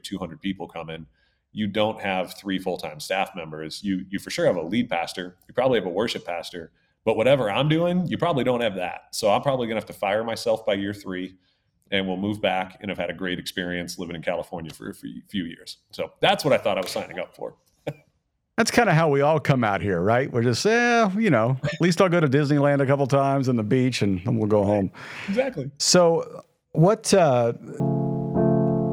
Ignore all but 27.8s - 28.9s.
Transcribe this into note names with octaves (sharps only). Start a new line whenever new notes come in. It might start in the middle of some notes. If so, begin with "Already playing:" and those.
Already playing: C#3 F3 A3
C#3 F3 A3